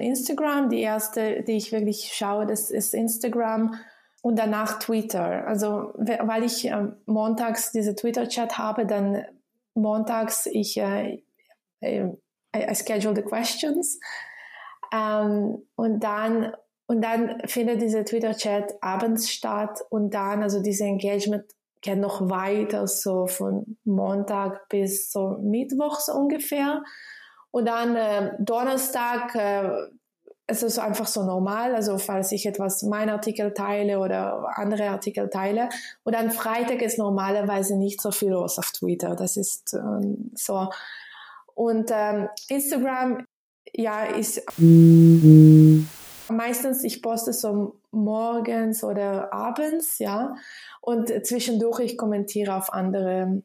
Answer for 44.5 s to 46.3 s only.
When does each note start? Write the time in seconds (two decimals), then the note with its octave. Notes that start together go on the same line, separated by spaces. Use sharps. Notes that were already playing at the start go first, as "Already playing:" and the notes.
44.60 E3
45.22 D#3